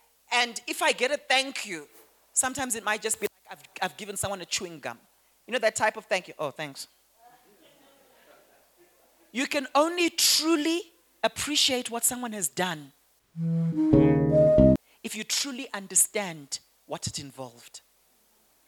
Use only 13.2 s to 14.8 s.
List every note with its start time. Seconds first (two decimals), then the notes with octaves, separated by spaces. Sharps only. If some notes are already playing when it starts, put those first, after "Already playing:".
13.36 E3
13.75 D#4
13.93 D#2 C#3
14.31 D#5
14.58 C2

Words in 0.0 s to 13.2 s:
And if I get a thank you, sometimes it might just be like I've, I've given someone a chewing gum. You know that type of thank you? Oh, thanks. You can only truly appreciate what someone has done